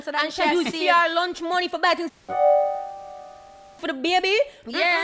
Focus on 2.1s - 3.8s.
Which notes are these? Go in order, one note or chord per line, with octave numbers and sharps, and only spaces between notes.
D5 D#5 F#5 G5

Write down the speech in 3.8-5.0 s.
for the baby. Yeah.